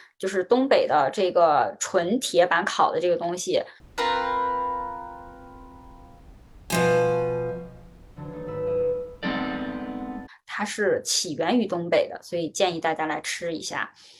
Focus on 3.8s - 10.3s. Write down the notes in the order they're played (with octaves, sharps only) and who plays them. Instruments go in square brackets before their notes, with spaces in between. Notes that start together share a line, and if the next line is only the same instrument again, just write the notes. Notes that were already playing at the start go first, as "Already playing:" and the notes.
[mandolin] C4 F4 A#4 B4
[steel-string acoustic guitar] B2 F3 G#5
[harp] F1 D3 E3 F#3 A5 A#6
D#3 F#3 A3 D#4
D#1 G#2 A3 B4 E6
E4 F4 G4 B4 D#5 E5
F#1 D#4
[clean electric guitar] G#3 B3 C4 D#4 A4 D5